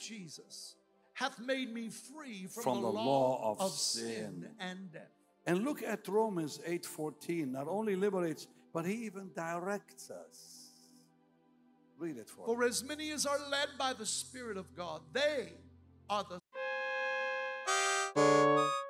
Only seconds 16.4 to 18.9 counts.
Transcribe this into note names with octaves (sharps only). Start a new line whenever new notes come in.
C5 G#5
G4 D#5 F5
D3 G#3 C#5
D#6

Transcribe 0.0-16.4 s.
Jesus hath made me free from, From the, the law, of of sin. sin and death. And look at Romans 8:14. Not only liberates, but he even directs us. Read it for, For as many as are led by the Spirit of God, they are the